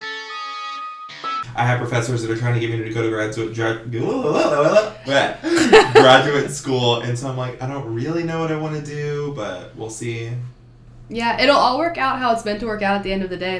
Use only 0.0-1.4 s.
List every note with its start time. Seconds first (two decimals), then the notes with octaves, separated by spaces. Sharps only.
0.02 C#4 A4
0.30 D#6
1.10 D2
1.24 B3 C#4 E6